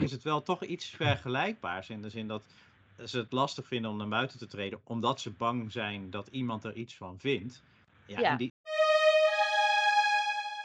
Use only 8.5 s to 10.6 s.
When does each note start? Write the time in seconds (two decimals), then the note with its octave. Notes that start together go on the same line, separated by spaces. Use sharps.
8.64 D#5
9.25 G#5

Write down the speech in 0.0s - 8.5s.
is het wel toch iets vergelijkbaars in de zin dat ze het lastig vinden om naar buiten te treden, omdat ze bang zijn dat iemand er iets van vindt. Ja, Ja. En die